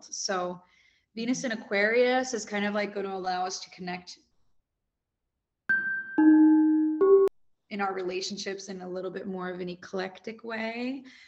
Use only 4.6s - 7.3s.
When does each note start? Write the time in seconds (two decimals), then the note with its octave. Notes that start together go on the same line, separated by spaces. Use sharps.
5.69 G6
6.18 D#4
7.01 G4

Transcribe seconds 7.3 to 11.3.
in our relationships in a little bit more of an eclectic way.